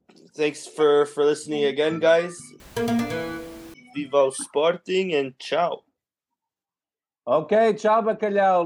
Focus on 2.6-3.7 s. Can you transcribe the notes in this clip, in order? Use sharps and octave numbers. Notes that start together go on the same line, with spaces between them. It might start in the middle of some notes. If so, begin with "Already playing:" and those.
A#3
A#3
D4
E3